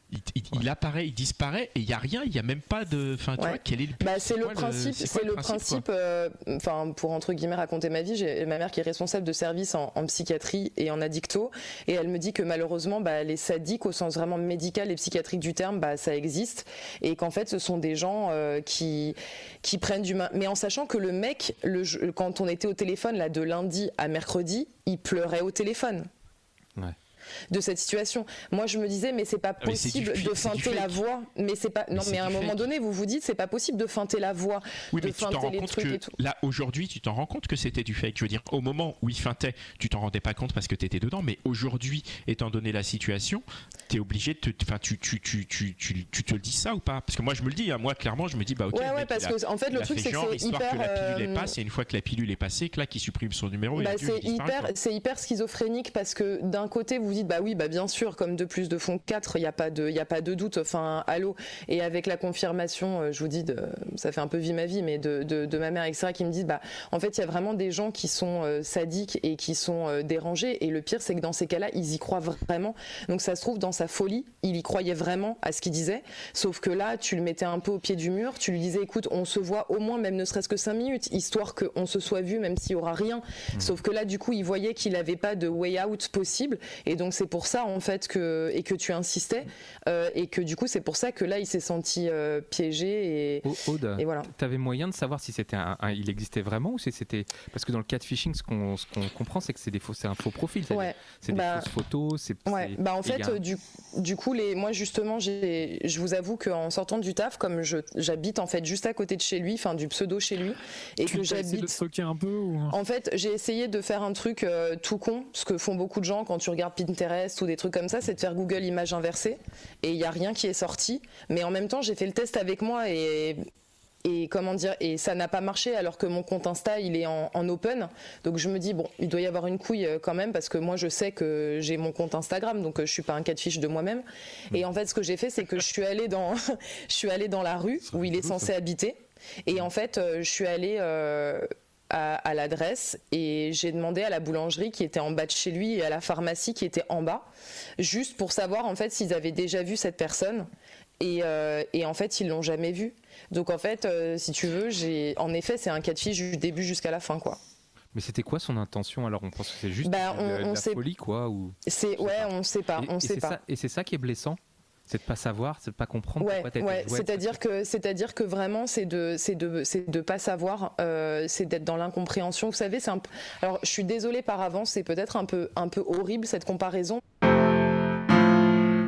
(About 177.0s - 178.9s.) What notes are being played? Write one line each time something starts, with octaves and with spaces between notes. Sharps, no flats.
F2 C3 A3 C4
A2 F3 C4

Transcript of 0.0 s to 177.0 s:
il, apparaît, il disparaît et il y a rien, il y a même pas de. Enfin, tu vois, quel est le. Bah, c'est le principe, c'est le, principe. Euh, enfin, pour entre guillemets raconter ma vie, j'ai ma mère qui est responsable de service en, psychiatrie et en addicto, et elle me dit que malheureusement, bah, les sadiques au sens vraiment médical et psychiatrique du terme, bah, ça existe, et qu'en fait, ce sont des gens euh, qui qui prennent du mal, mais en sachant que le mec, le, quand on était au téléphone là de lundi à mercredi, il pleurait au téléphone. Ouais de cette situation. Moi, je me disais, mais c'est pas ah, possible de feinter la voix. Mais c'est pas. non, mais à un moment donné, vous vous dites, c'est pas possible de feinter la voix, oui, de mais tu rends compte que, Là, aujourd'hui, tu t'en rends compte que c'était du fake. Je veux dire, au moment où il feintait, tu t'en rendais pas compte parce que tu étais dedans. Mais aujourd'hui, étant donné la situation, tu es obligé de te. Enfin, tu, tu, tu, tu, tu, te le dis ça ou pas? Parce que moi, je me le dis. Hein. moi, clairement, je me dis, bah, ok. Ouais, ouais, parce que, en fait, le truc, c'est que c'est hyper. Que la pilule est euh, passe, et une fois que la pilule est passée, que là, qui supprime son numéro. Bah, c'est hyper, c'est hyper schizophrénique parce que d'un côté, vous dites, bah oui, bah bien sûr comme de plus de fond 4, il n'y a pas de, il a pas de doute. Enfin, allô. Et avec la confirmation, euh, je vous dis, de, ça fait un peu vie ma vie, mais de, de, ma mère, etc., qui me disent, bah, en fait, il y a vraiment des gens qui sont euh, sadiques et qui sont dérangés. Et le pire, c'est que dans ces cas-là, ils y croient vraiment. Donc, ça se trouve, dans sa folie, il y croyait vraiment à ce qu'il disait. Sauf que là, tu le mettais un peu au pied du mur, tu lui disais, écoute, on se voit au moins, même ne serait-ce que 5 minutes, histoire qu'on se soit vu, même s'il y aura rien. Mmh. Sauf que là, du coup, il voyait qu'il n'avait pas de way out possible. Et donc, c'est pour ça, en fait, que, et que tu insistais, euh, et que du coup, c'est pour ça que là, il s'est senti euh, piégé. Et, Aude, et voilà. Tu avais moyen de savoir si c'était un, il existait vraiment ou si c'était. Parce que dans le cas de phishing, ce qu'on comprend, c'est que c'est un faux profil. Ouais. C'est des bah, fausses photos. C'est, ouais. Bah, en fait, du, du coup, les, moi justement, je vous avoue qu'en sortant du taf, comme j'habite en fait juste à côté de chez lui, enfin du pseudo chez lui, et que j'habite. un peu En fait, j'ai essayé de faire un truc euh, tout con, ce que font beaucoup de gens quand tu regardes Pinterest ou des trucs comme ça, c'est de faire Google Images inversées, et il y a rien qui est sorti. Mais en même temps, j'ai fait le test avec moi et et comment dire et ça n'a pas marché alors que mon compte Insta il est en, open. Donc je me dis bon il doit y avoir une couille euh, quand même parce que moi je sais que j'ai mon compte Instagram donc euh, je suis pas un cas de fiche de moi-même. Et en fait ce que j'ai fait c'est que je suis allée dans je suis allée dans la rue où il est censé habiter. Et en fait euh, je suis allée à, l'adresse et j'ai demandé à la boulangerie qui était en bas de chez lui et à la pharmacie qui était en bas, juste pour savoir en fait s'ils avaient déjà vu cette personne et, euh, et, en fait, ils l'ont jamais vu. Donc en fait, euh, si tu veux, j'ai, en effet, c'est un cas de fiche du début jusqu'à la fin, quoi. Mais c'était quoi son intention Alors? On pense que c'est juste bah, on, la folie, quoi ou... C'est ouais, on sait pas, on sait pas. et c'est ça qui est blessant? C'est de pas savoir, c'est de pas comprendre ouais, pourquoi ouais, c'est-à-dire que c'est-à-dire que vraiment c'est de c'est de c'est de pas savoir, euh, c'est d'être dans l'incompréhension. Vous savez, c'est un alors je suis désolée par avance, c'est peut-être un peu un peu horrible cette comparaison,